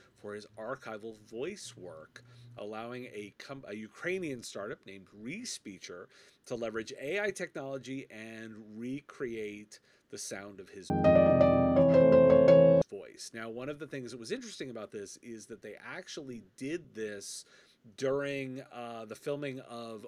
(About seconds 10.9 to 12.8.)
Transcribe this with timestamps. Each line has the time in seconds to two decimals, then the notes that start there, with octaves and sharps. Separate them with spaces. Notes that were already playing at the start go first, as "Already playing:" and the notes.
Already playing: F2 D#3 G#3 G5
11.04 F2 D#5
11.15 D5
11.26 C3 D#5
11.41 D5
11.53 C3
11.76 E3 C#5
11.94 C5
12.01 A3
12.12 C5
12.25 A3
12.30 C#5
12.48 E3 C#5